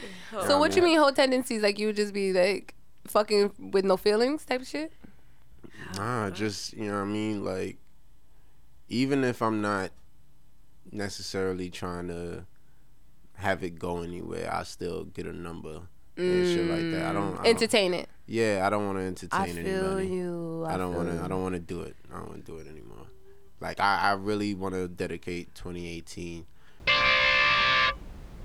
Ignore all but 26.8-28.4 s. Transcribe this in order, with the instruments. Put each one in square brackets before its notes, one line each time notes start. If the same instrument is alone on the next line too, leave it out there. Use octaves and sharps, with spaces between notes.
[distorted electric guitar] C5 D5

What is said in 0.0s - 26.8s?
So what you mean whole tendencies? Like you would just be like fucking with no feelings type of shit? Nah, just you know what I mean. Like even if I'm not necessarily trying to have it go anywhere. I still get a number and shit like that. I don't I entertain don't, it. Yeah, I don't want to entertain I feel anybody. You. I, I don't want to. I don't want to do it. I don't want to do it anymore. Like I, I really want to dedicate 2018